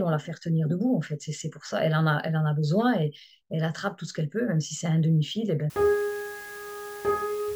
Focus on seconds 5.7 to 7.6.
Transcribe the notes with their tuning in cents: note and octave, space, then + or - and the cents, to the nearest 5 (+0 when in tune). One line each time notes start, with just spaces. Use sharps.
G#4 -15
G#4 +5